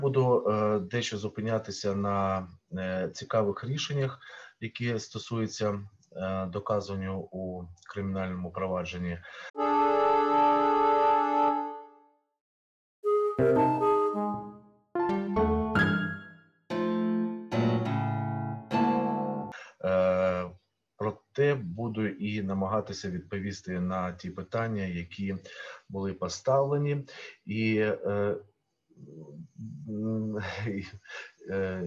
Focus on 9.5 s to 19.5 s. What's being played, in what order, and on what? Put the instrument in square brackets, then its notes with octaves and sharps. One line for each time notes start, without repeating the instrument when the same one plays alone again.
[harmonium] D4 G#4 A4
[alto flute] G#4
[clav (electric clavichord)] C3 [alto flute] A#4
[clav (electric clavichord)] D#4 [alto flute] A5
[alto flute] G#4
G#3
[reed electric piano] F4 A5
[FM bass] G3
[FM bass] D#2 [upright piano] A3 [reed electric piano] F#5 C#6
[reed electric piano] G2 [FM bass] E3 [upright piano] F6 G#6
[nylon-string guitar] F3 A3 D#4
G2 A#2 F#3 G#3 A3
A2 C#3
D2 G#2 A#3 E4 A5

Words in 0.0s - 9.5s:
буду дещо зупинятися на цікавих рішеннях, які стосуються доказуванню у кримінальному провадженні.